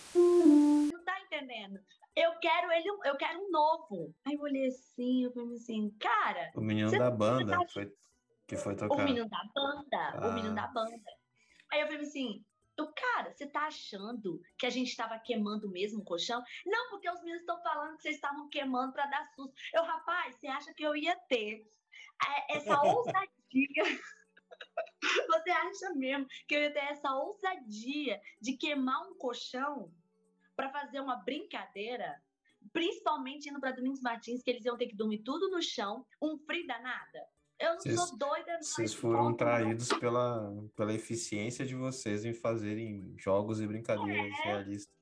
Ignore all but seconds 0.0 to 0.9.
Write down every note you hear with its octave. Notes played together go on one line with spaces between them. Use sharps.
F4
E4
D4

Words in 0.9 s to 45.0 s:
não tá entendendo? Eu quero ele, eu quero um novo. Aí eu olhei assim, eu falei assim, cara. O menino da banda tá... foi, que foi tocar. O menino da banda, ah. o menino da banda. Aí eu falei assim, eu, cara, você tá achando que a gente estava queimando mesmo o colchão? Não, porque os meninos estão falando que vocês estavam queimando para dar susto. Eu, rapaz, você acha que eu ia ter é, essa ousadia? você acha mesmo que eu ia ter essa ousadia de queimar um colchão para fazer uma brincadeira? Principalmente indo para Domingos Martins, que eles iam ter que dormir tudo no chão, um frio danada. Eu não cês, sou doida. Vocês foram traídos pela, pela eficiência de vocês em fazerem jogos e brincadeiras é, realistas.